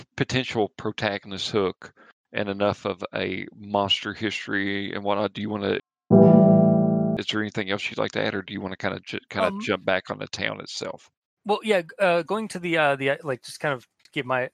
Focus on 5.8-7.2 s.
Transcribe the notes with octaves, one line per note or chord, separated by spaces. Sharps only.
A2 E3 G3